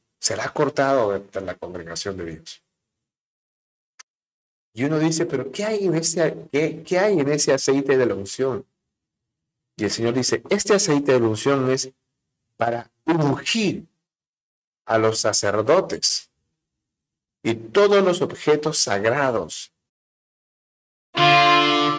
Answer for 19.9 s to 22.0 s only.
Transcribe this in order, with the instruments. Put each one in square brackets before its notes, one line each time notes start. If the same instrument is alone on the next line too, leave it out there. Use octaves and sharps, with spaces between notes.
[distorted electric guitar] D3 [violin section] F4